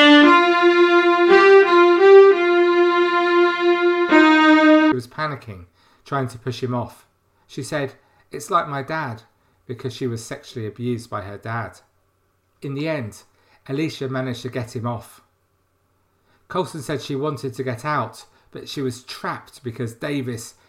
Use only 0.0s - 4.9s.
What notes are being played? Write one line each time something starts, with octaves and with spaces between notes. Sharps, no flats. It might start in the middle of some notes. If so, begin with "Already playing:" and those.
Already playing: D4
F4
G4
F4
G4
F4
D#4